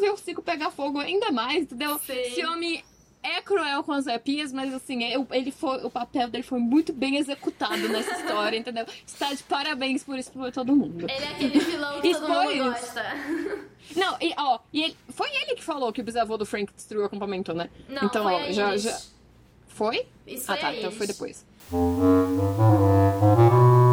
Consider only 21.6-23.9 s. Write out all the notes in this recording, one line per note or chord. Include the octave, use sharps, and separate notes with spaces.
F2
F#2
G2
A2
G#2
G2
G#2
A#2
B2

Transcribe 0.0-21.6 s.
ver o Cico pegar fogo ainda mais, entendeu? Sim. Esse homem é cruel com as arpias, mas assim, eu- ele foi, o papel dele foi muito bem executado nessa história, entendeu? Está de parabéns por isso por todo mundo. Ele é aquele vilão que todo mundo Expôs. gosta. Não, e ó, e ele, foi ele que falou que o bisavô do Frank destruiu o acampamento, né? Não, então, foi ó, já, já. Foi? Isso ah, foi tá, então foi depois.